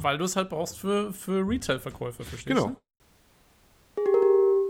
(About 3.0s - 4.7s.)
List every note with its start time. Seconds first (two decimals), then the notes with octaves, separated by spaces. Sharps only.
3.97 G#4
4.06 G4
4.14 A#4
4.22 G4